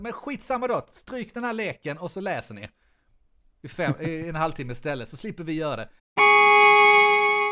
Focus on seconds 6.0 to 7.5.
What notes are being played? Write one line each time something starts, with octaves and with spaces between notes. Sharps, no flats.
G#4 C#6